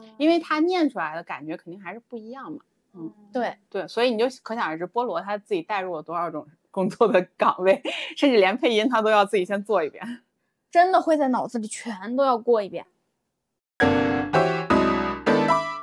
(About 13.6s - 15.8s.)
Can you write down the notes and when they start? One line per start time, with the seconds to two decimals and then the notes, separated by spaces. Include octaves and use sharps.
13.80 G1 C3 A#3 D4 F#5 G#6
14.33 E3 F#4 G4 C5 C#5 E5
14.70 C2 F#3 G#3 D4 E4 D#6
15.26 D#3 G#3 B3 D4 E4 A4
15.48 E5 B5 D6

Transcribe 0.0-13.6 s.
因为他念出来的感觉肯定还是不一样嘛。嗯对，对，所以你就可想而知，菠萝他自己带入了多少种工作的岗位，甚至连配音他都要自己先做一遍。真的会在脑子里全都要过一遍。